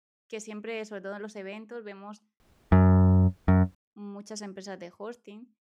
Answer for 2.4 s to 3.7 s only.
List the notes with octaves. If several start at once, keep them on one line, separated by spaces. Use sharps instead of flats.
F#2
F#2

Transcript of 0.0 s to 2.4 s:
que siempre, sobre todo en los eventos, vemos